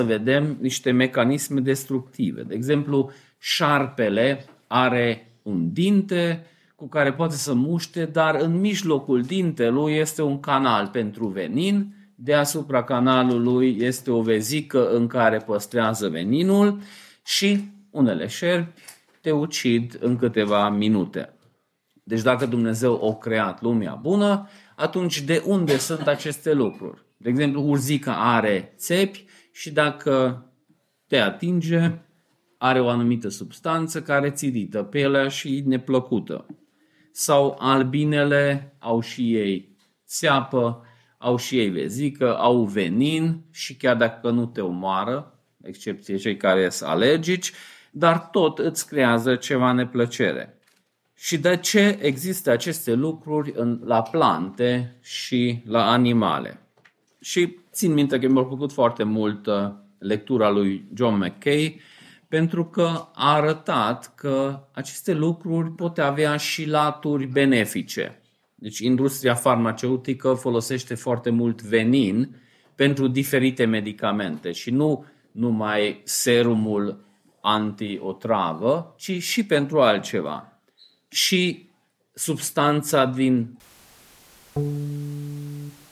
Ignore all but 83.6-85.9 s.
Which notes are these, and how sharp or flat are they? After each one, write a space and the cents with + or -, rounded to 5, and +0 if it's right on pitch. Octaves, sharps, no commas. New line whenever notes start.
D3 -20